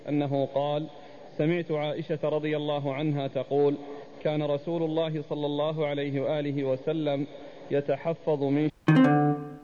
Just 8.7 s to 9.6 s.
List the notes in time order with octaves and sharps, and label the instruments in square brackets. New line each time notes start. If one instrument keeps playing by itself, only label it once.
[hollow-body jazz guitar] D#3
C4
D3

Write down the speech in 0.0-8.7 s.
أنه قال سمعت عائشة رضي الله عنها تقول كان رسول الله صلى الله عليه وآله وسلم يتحفظ من